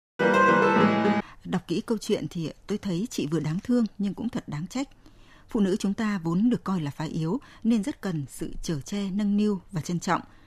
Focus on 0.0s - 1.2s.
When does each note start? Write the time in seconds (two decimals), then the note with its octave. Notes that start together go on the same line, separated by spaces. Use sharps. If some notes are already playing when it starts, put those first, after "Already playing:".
0.19 E3 G3 A#3 B4
0.34 C5
0.48 E3 G3 A#3 B4
0.62 A4
0.76 A2 E3 G#3
1.05 G#3